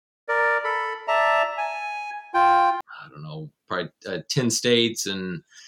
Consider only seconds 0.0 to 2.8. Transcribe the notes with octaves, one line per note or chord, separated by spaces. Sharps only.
A#4 D5
A4 B5
D5 E5 A5 A#5
G#5
F4 G5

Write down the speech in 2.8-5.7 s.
I don't know, probably uh, 10 states and